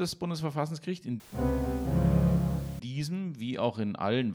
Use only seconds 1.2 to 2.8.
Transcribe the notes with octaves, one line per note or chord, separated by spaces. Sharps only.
C#2 C3 B3
C#2 G#2 C#3 E3 F3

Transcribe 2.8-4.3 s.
diesem wie auch in allen